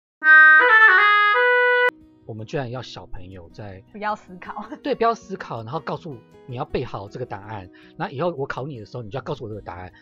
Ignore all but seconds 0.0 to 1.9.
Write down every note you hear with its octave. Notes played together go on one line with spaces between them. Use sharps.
D#4
B4
A4
A4
F#4
G#4
B4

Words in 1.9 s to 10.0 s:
我们居然要小朋友在不要思考， 对，不要思考，然后告诉你要背好这个答案，那以后我考你的时候，你就要告诉我这个答案。